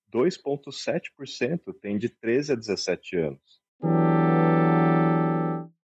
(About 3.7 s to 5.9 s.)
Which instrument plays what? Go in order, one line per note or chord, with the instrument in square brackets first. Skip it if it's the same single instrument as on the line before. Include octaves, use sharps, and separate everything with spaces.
[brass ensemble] E3 F#3 B3 D4 G4 A4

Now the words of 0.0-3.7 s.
2,7% tem de 13 a 17 anos.